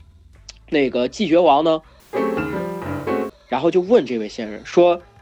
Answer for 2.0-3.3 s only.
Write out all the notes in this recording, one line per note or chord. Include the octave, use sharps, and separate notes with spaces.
F#3 A3 C4 C#4 G4 G#4
D#2 C#3 F6 E7
F3 G3
F#1 G2
G#3 A3 C4 C#4 F#4